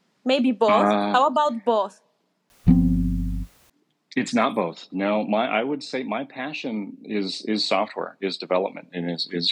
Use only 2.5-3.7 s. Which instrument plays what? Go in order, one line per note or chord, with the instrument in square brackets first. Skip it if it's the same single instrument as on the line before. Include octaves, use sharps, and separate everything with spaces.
[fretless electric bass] G1 F3 B3 C4